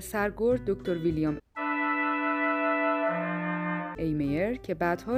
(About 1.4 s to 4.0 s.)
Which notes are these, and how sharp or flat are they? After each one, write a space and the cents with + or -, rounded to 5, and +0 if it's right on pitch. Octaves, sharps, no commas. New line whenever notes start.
D4 +0 B4 +10 E5 +0
F3 +0 D4 +45